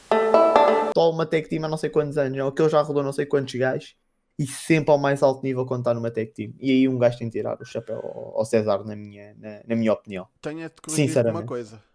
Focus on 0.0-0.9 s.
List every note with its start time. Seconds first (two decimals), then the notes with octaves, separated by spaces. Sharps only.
0.11 A3
0.34 E4
0.56 D4
0.68 A3